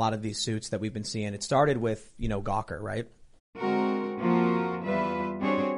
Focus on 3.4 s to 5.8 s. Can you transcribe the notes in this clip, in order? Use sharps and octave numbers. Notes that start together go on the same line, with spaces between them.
D3 G#3 C4 F#4 A#4
F2 F3 A#3 F4 F#4 A#4
E2 G3 F4 B4 E5
G3 C4 D4 F#4 G#4 C#5